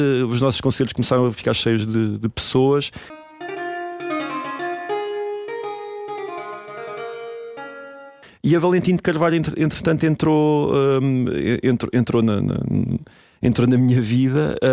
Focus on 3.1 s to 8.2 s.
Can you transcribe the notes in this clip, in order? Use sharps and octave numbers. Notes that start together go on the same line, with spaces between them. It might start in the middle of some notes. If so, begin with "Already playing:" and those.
Already playing: D#4
F4
G4
F4
F4
D#4
C#4
C4
C#4
F4
G#4
A#4
G#4
G#4
G4
F4
G#3
G#3
G#3
A#3
G#3
A#3
C#4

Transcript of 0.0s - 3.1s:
os nossos concertos começaram a ficar cheios de, de pessoas